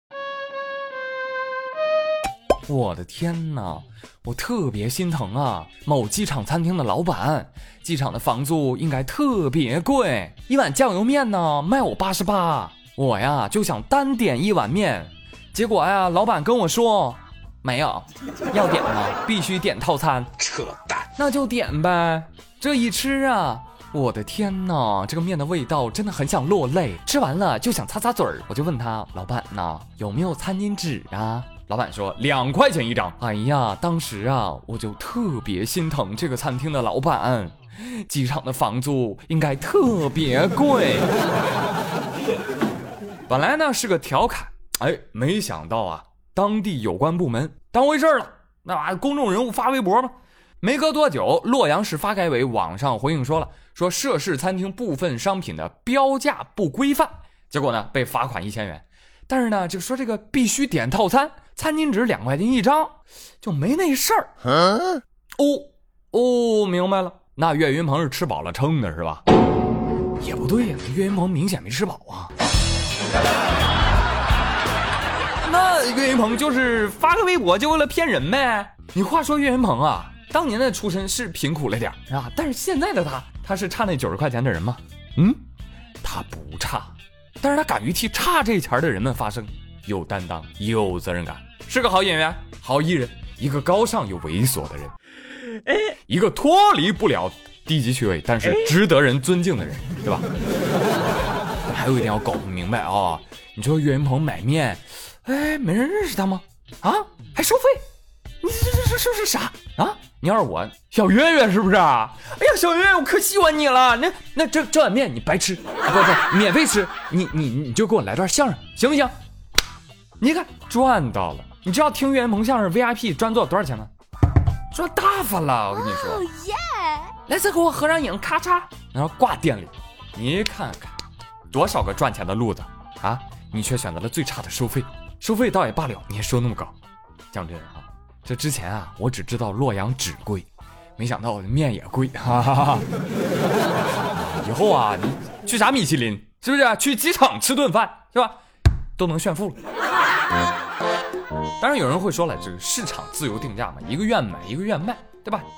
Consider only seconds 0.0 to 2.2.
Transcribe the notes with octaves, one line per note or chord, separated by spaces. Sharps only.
C#5
C#5
C5
D#5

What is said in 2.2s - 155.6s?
我的天哪，我特别心疼啊！某机场餐厅的老板，机场的房租应该特别贵，一碗酱油面呢卖我八十八，我呀就想单点一碗面，结果呀老板跟我说没有，要点吗？必须点套餐。扯淡，那就点呗。这一吃啊，我的天呐，这个面的味道真的很想落泪，吃完了就想擦擦嘴儿。我就问他老板呢有没有餐巾纸啊？老板说两块钱一张。哎呀，当时啊，我就特别心疼这个餐厅的老板，机场的房租应该特别贵。本来呢是个调侃，哎，没想到啊，当地有关部门当回事了。那玩意公众人物发微博嘛，没隔多久，洛阳市发改委网上回应说了，说涉事餐厅部分商品的标价不规范，结果呢被罚款一千元。但是呢，就说这个必须点套餐。餐巾纸两块钱一张，就没那事儿。哦哦，明白了，那岳云鹏是吃饱了撑的，是吧？也不对呀，岳云鹏明显没吃饱啊。那岳云鹏就是发个微博就为了骗人呗？你话说岳云鹏啊，当年的出身是贫苦了点啊，但是现在的他，他是差那九十块钱的人吗？嗯，他不差，但是他敢于替差这钱的人们发声，有担当，有责任感。是个好演员，好艺人，一个高尚又猥琐的人，哎，一个脱离不了低级趣味，但是值得人尊敬的人，对吧？还有一点要搞不明白啊！你说岳云鹏买面，哎，没人认识他吗？啊，还收费？你这这这这是啥啊？你要是我小岳岳是不是？哎呀，小岳岳，我可喜欢你了。那那这这碗面你白吃，不不，免费吃。你你你就给我来段相声，行不行？你看赚到了。你知道听岳云鹏相声 VIP 专座多少钱吗？赚大发了！我跟你说，耶！来，再给我合张影，咔嚓，然后挂店里。你看看，多少个赚钱的路子啊！你却选择了最差的收费，收费倒也罢了，你还收那么高。讲真啊，这之前啊，我只知道洛阳纸贵，没想到面也贵。哈哈哈。以后啊，你去啥米其林，是不是？去机场吃顿饭是吧？都能炫富了。当然有人会说了，这个市场自由定价嘛，一个愿买一个愿卖，对吧？